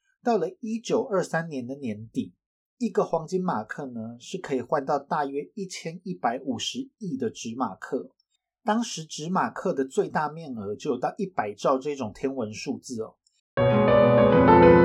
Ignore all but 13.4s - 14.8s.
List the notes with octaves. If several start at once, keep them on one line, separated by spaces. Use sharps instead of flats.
B2 C#5
G#3
B3 D5
B2
G#3 C#5
F2 B4
F3 A4
B4